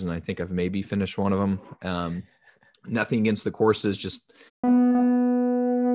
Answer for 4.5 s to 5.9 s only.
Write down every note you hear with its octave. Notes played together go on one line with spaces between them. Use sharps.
B3
B3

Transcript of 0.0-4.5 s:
and I think I've maybe finished one of them. Um, nothing against the courses, just